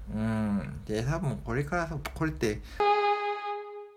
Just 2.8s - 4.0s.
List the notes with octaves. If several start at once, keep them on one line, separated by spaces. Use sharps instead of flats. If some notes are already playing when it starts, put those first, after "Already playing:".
Already playing: G#4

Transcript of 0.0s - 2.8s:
うん。で、多分これから、これって